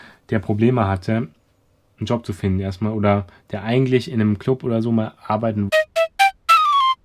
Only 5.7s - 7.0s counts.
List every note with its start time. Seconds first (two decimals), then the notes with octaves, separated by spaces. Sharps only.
5.72 D#5
5.96 E5
6.20 G5
6.49 E6
6.57 D#6
6.65 D6
6.73 C#6
6.81 C6